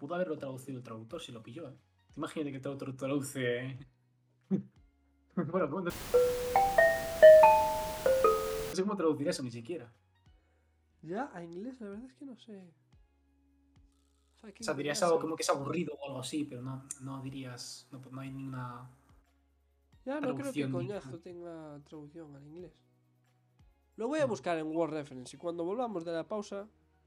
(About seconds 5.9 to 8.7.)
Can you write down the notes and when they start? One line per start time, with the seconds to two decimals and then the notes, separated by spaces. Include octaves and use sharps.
6.14 B4
6.56 G5
6.78 E5
7.23 D#5
7.43 A5
8.06 C5
8.24 A4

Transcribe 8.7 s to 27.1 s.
sé cómo traducir eso ni siquiera. Ya, a inglés la verdad es que no sé. O sea, dirías algo como que es aburrido o algo así, pero no, no dirías. No, no hay ninguna. Ya, no creo que coñazo tenga traducción al inglés. Lo voy a buscar en Word Reference y cuando volvamos de la pausa